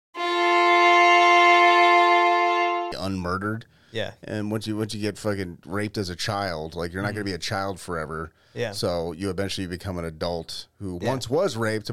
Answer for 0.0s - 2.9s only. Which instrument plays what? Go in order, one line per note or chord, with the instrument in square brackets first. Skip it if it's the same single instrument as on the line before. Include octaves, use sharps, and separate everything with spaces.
[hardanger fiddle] F4 A4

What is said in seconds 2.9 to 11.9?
unmurdered. Yeah. And once you once you get fucking raped as a child, like you're not going to be a child forever. Mm-hmm. Yeah. So you eventually become an adult who Yeah. once was raped,